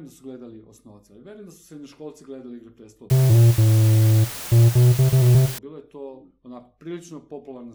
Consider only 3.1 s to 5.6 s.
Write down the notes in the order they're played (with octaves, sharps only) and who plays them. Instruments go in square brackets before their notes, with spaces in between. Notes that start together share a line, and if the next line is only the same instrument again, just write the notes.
[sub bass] C3
A2
A#2
A2
A#2
B2
C3
C3
B2
C3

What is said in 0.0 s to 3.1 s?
da su gledali osnovaca, ali verujem da su srednjoškolci gledali Igre prestola.